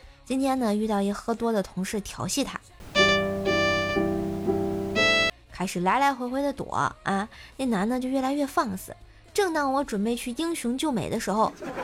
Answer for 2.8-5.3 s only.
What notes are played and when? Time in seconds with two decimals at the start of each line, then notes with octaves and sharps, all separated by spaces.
2.95 G2 E3 G3 E4 G4 D5
3.46 G2 E3 G3 E4 G4 D5
3.96 G2 E3 G3 E4 G4
4.46 G2 E3 G3 E4 G4
4.96 A2 G3 D4 A4 C5 E5